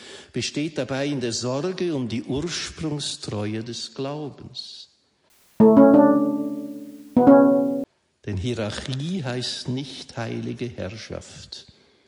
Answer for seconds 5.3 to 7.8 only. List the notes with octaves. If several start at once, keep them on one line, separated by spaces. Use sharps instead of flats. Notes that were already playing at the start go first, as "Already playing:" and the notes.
A3
C#4
D4
B3
C#4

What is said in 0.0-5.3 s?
besteht dabei in der Sorge um die Ursprungstreue des Glaubens.